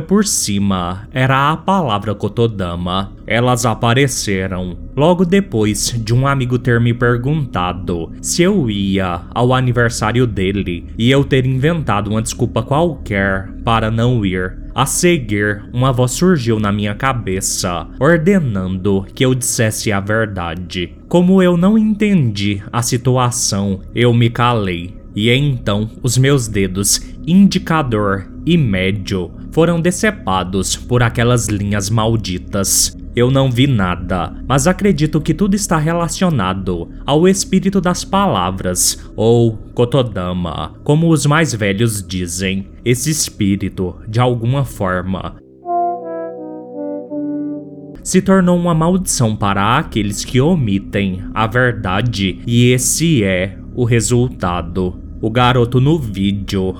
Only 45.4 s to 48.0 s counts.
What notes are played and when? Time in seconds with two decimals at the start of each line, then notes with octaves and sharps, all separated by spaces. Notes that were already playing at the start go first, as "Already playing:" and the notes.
Already playing: C2
45.65 B2 F#3 B3 F4
46.01 E4
46.36 D#4
46.72 D4
47.08 F#2 D3 G3 D4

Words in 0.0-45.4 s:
por cima era a palavra Kotodama. Elas apareceram logo depois de um amigo ter me perguntado se eu ia ao aniversário dele e eu ter inventado uma desculpa qualquer para não ir. A seguir, uma voz surgiu na minha cabeça, ordenando que eu dissesse a verdade. Como eu não entendi a situação, eu me calei e então os meus dedos indicador e médio foram decepados por aquelas linhas malditas. Eu não vi nada, mas acredito que tudo está relacionado ao espírito das palavras, ou Kotodama, como os mais velhos dizem. Esse espírito, de alguma forma,